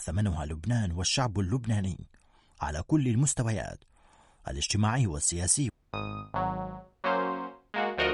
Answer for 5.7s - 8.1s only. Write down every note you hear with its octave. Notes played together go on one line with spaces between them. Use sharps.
G#1 D#6
G#1 F#3
F#3 A#3 C#4 C5
G#3 A#3 F#4
D2 F3 F#4 A#4 D#5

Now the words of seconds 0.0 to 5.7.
ثمنها لبنان والشعب اللبناني على كل المستويات الاجتماعي والسياسي